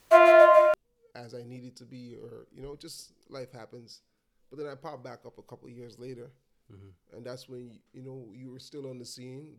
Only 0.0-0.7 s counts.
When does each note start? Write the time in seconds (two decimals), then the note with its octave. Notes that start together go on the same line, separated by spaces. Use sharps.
0.11 F4 E5
0.25 E5
0.39 D#5
0.54 D#5